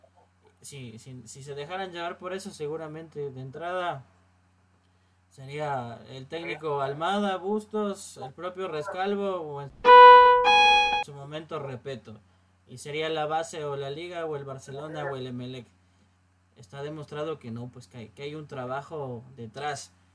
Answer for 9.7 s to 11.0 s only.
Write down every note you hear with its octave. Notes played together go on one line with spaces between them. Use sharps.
B4
G#5